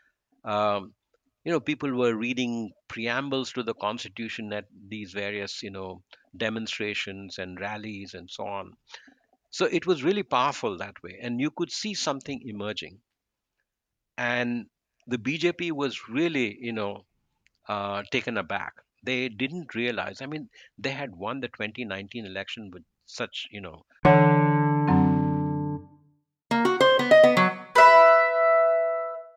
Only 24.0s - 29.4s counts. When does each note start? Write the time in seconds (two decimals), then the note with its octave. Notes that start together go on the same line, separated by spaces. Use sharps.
24.05 D3 E3 C#5 F#5
24.88 F#2 F#3 C4
26.51 A#3
26.65 F#4
26.81 C5
26.99 B3
27.11 D#5
27.23 B3
27.37 F#3
27.75 B4 E5